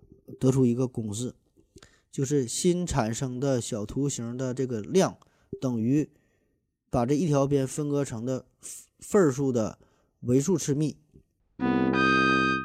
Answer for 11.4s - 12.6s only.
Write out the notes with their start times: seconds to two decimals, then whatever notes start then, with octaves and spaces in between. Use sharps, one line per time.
11.61 C2 B3
11.95 D#6 G6